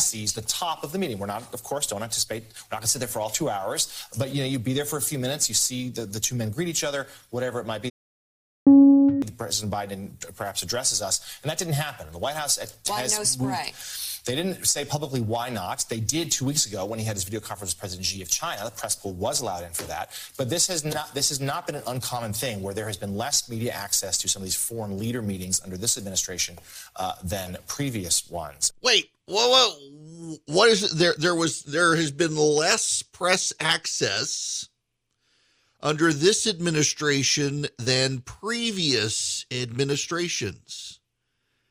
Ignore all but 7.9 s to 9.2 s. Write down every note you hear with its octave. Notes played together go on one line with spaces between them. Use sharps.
C#4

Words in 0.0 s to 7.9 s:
sees the top of the meeting. We're not, of course, don't anticipate. We're not going to sit there for all two hours, but you know, you'd be there for a few minutes. You see the, the two men greet each other, whatever it might be.